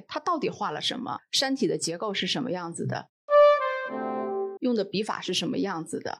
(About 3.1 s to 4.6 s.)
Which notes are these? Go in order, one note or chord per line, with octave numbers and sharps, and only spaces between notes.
D5
C5
D2 C3 A3 C4
G4